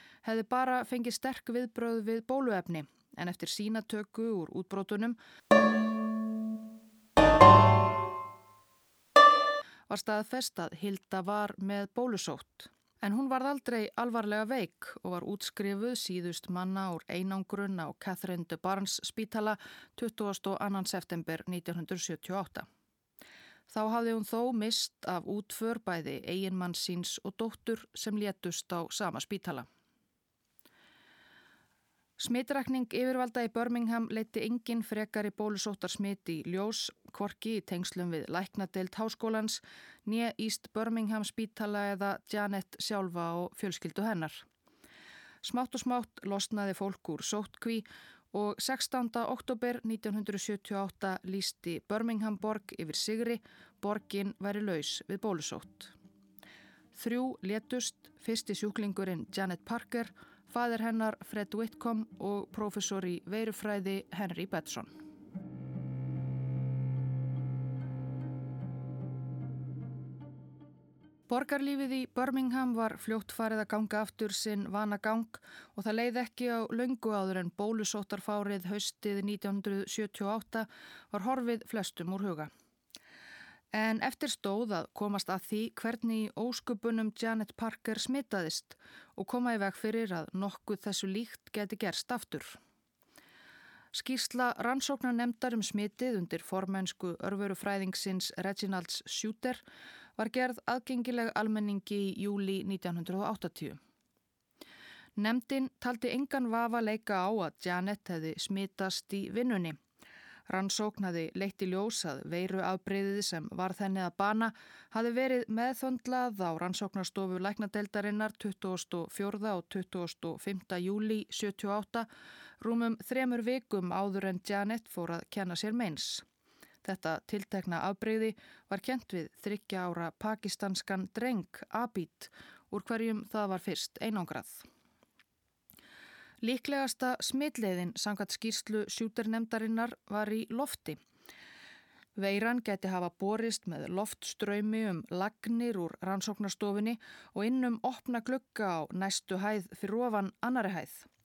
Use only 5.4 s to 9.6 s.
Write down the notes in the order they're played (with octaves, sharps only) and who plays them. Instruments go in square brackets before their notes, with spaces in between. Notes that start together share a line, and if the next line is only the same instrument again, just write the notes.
[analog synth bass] A3 [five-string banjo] C#5 D5
[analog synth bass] G#1 [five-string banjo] A3 D4 D#4
[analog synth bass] G#2 [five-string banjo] F#3 G3 A3 [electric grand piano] C6
[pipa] D5